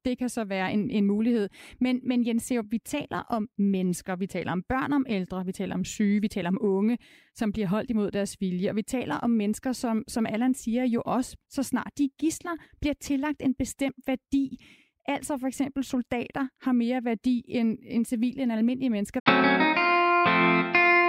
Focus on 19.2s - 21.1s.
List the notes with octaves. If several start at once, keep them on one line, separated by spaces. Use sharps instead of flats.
F#3 A3 C4 C#4
C#4
D#4
F4
F3 A3 C4
F4